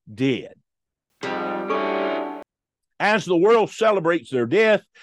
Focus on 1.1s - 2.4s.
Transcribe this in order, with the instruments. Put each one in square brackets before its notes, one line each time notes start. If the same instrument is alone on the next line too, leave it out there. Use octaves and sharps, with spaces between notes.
[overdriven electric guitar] F2 [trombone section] G#2 [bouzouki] G3
[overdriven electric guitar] C#4 E4 [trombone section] D4 F#4 [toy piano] A4 C#6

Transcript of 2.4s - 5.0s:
As the world celebrates their death,